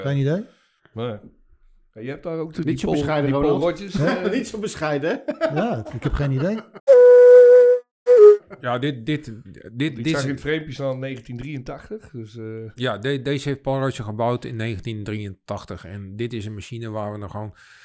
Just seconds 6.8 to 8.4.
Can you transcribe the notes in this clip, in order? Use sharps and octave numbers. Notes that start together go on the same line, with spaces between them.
C#5
B4
B4
G#4